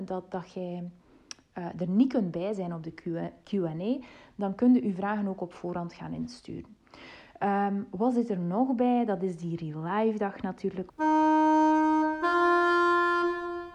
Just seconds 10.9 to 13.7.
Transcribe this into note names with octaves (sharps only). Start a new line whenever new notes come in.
D#4
F4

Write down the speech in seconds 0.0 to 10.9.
dat, dat jij er niet kunt bij zijn op de Q&A, dan kun je uw vragen ook op voorhand gaan insturen. Um, wat zit er nog bij? Dat is die Real Life dag natuurlijk,